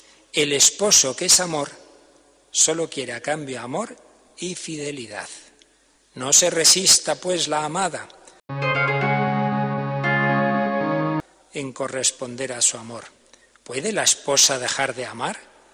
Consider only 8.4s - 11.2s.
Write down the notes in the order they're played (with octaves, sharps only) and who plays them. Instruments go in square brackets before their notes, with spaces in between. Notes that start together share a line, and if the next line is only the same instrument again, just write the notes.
[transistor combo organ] C#3
[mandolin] C5 D#5
[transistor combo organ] C#3 [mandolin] C#5 F5
[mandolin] G#4
[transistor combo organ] G#3 [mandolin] F#4
[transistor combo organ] C#3
C#3
C#3
[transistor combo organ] G#3 [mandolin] F4
[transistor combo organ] C#4
C#4
D#3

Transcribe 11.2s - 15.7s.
en corresponder a su amor. ¿Puede la esposa dejar de amar,